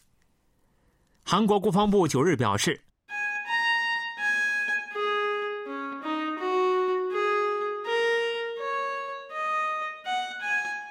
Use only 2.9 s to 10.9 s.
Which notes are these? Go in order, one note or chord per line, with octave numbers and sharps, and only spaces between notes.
G#5
A#5
G#5
G#4
C#4
D#4
F#4
G#4
A#4
C#5
D#5
F#5
G#5